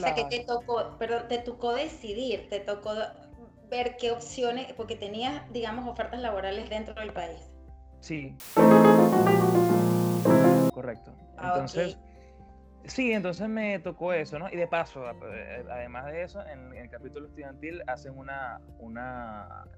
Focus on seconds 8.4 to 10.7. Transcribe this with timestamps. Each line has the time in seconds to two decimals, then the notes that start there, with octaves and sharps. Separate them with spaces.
8.57 E3 A3 C4 D#4 A4
8.71 G#4
8.84 G#4
8.98 F4
9.12 A#2 F3 G#3 F#4
9.26 G4
9.41 F#4
9.55 F4
9.69 A#2 F3 G#3
10.25 C3 E3 G#3 C4 E4
10.44 F4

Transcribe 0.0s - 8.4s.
sea que te tocó, perdón, te tocó decidir, te tocó ver qué opciones, porque tenías, digamos, ofertas laborales dentro del país. Sí,